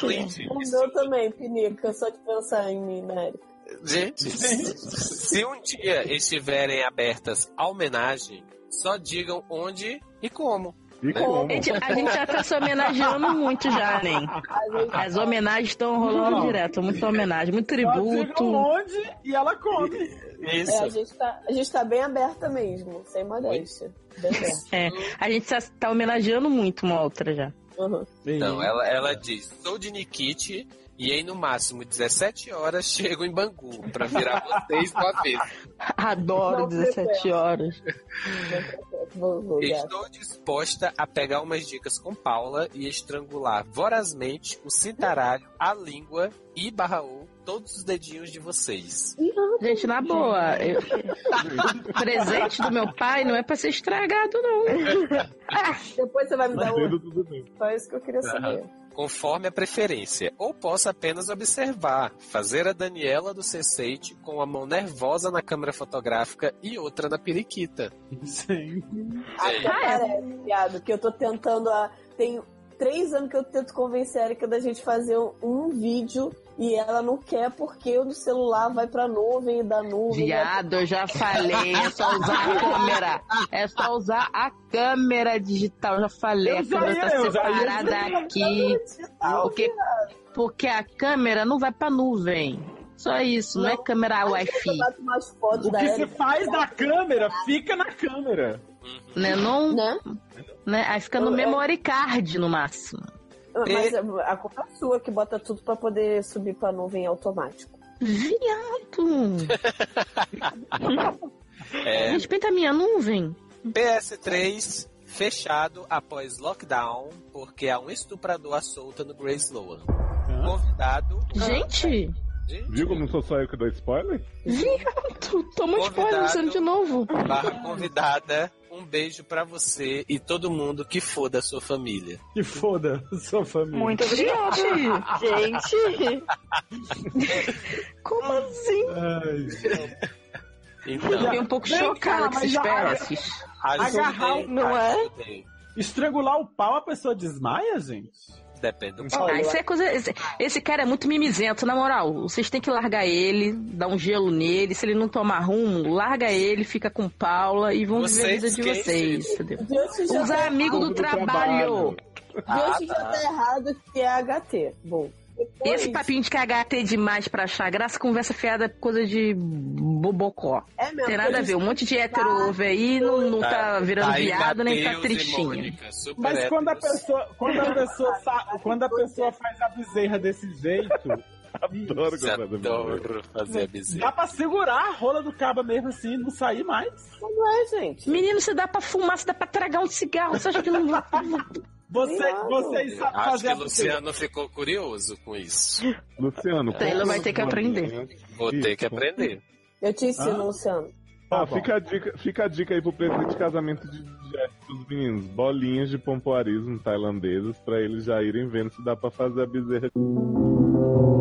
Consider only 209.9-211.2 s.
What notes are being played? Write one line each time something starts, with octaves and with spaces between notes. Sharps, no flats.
B2
A3
C2
E2
C3
E1